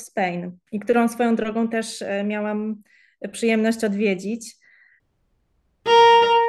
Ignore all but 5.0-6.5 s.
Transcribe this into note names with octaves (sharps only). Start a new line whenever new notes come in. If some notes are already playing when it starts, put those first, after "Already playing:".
A#4